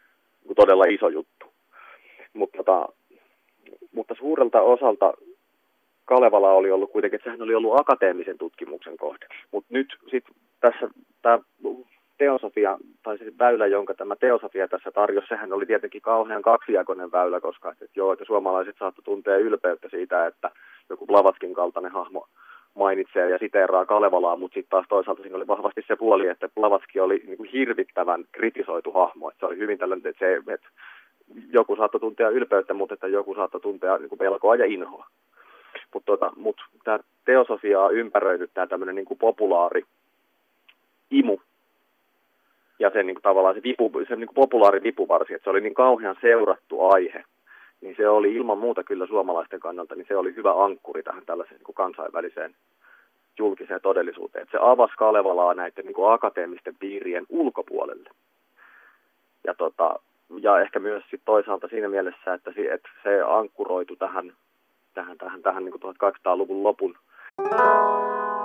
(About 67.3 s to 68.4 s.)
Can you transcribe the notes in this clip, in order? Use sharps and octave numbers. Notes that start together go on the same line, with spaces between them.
G4
G#4
A3
B3
G#3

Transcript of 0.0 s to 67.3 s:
niin todella iso juttu. Mutta, tota, mutta suurelta osalta Kalevala oli ollut kuitenkin, että sehän oli ollut akateemisen tutkimuksen kohde. Mutta nyt sitten tässä tämä teosofia, tai se väylä, jonka tämä teosofia tässä tarjosi, sehän oli tietenkin kauhean kaksijakoinen väylä, koska että, joo, että suomalaiset saattoi tuntea ylpeyttä siitä, että joku Blavatskin kaltainen hahmo mainitsee ja siteeraa Kalevalaa, mutta sitten taas toisaalta siinä oli vahvasti se puoli, että Blavatski oli niin kuin hirvittävän kritisoitu hahmo. Että se oli hyvin tällainen, että, se, että joku saattoi tuntea ylpeyttä, mutta että joku saattoi tuntea niin kuin pelkoa ja inhoa. Mutta tota, mut tämä teosofiaa ympäröinyt tämä tämmöinen niin populaari imu ja sen niin kuin, tavallaan se, vipu, se niin kuin populaari vipuvarsi, että se oli niin kauhean seurattu aihe, niin se oli ilman muuta kyllä suomalaisten kannalta, niin se oli hyvä ankkuri tähän tällaiseen niin kuin kansainväliseen julkiseen todellisuuteen. Että se avasi Kalevalaa näiden niin kuin akateemisten piirien ulkopuolelle. Ja, tota, ja ehkä myös sit toisaalta siinä mielessä, että, se, että se ankkuroitu tähän, tähän, tähän, tähän niin kuin 1800-luvun lopun